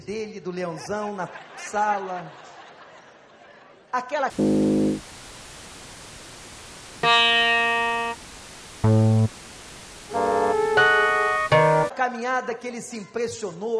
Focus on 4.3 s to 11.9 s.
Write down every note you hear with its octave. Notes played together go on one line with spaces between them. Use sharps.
G#1
A#3
A2
G2 A#3 G#4 A4
D#5 F#5 C#6
D#3 B4 D5